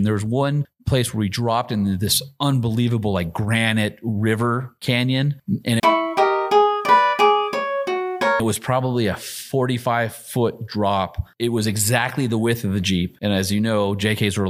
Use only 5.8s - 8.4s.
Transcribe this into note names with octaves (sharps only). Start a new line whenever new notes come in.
E4 C#6
G4 A#4 D#5
G#4
B4 D5
G#4 D6
C#5
F#4
A#4 C#5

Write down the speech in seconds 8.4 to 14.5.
it was probably a forty five foot drop. It was exactly the width of the jeep, and as you know, JKs were a